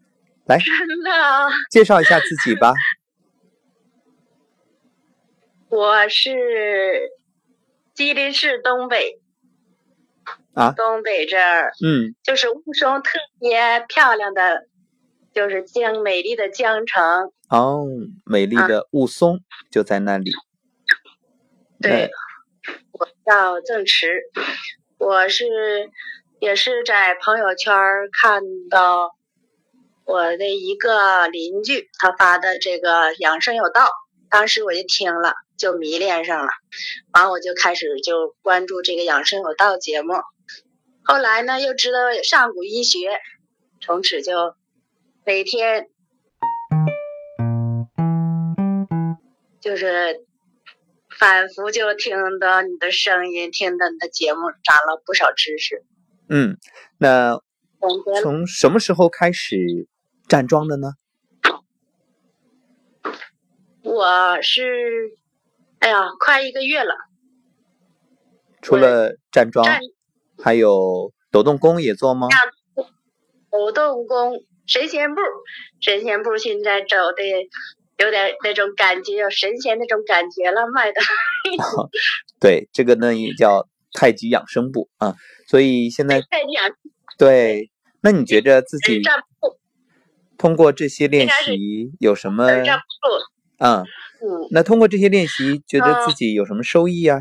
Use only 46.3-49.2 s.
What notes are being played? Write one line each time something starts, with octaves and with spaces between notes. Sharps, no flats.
A#5
D#3
D5
A#2
E3
G3
E3